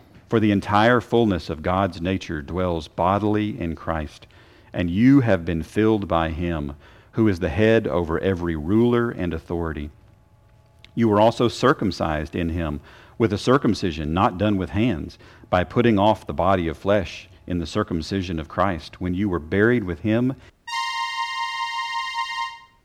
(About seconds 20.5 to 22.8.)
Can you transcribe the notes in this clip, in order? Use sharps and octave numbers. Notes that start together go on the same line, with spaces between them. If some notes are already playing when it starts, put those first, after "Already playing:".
A#5 C6